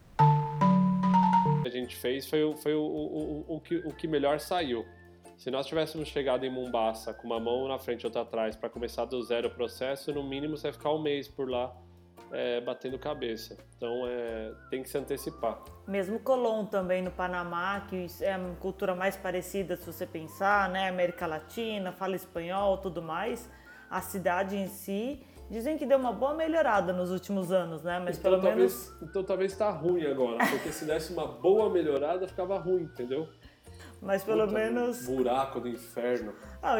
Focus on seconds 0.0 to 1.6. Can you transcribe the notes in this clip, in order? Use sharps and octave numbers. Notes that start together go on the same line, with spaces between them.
D3 A5
F#3 B5
F#3 B5
A#5
A5
A#5
D3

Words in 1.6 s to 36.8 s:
a gente fez foi, foi o, o, o, o, que, o que melhor saiu. Se nós tivéssemos chegado em Mombasa com uma mão na frente e outra atrás para começar do zero o processo, no mínimo você vai ficar um mês por lá é, batendo cabeça. Então é, tem que se antecipar. Mesmo Colón também no Panamá, que é uma cultura mais parecida se você pensar, né? América Latina, fala espanhol, tudo mais a cidade em si. Dizem que deu uma boa melhorada nos últimos anos, né? Mas então, pelo talvez, menos. Então talvez tá ruim agora, porque se desse uma boa melhorada, ficava ruim, entendeu? Mas pelo Puta, menos. Buraco do inferno. Ah,